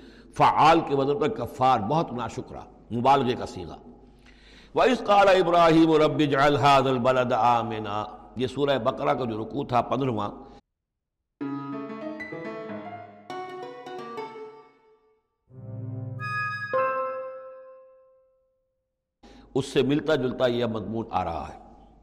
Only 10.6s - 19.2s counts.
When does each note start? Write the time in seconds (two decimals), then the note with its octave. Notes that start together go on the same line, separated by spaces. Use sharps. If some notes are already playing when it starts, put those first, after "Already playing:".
11.41 C#3
11.72 A3
11.89 A3
12.01 D#4
12.20 B6
12.32 E3
12.45 A3
12.69 G#2
12.85 F5
13.30 F#4
13.49 F#4
13.63 B4
13.86 F#4
13.98 A#3
14.17 A4
15.49 A1 C3 G3
16.19 D#6 G#6
16.73 C5 E6